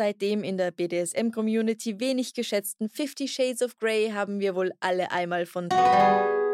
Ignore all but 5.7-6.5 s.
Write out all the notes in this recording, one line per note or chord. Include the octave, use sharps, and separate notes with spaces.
F#4
B3
B4
G3
G#4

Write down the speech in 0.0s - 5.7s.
seit dem in der BDSM-Community wenig geschätzten Fifty Shades of Grey haben wir wohl alle einmal von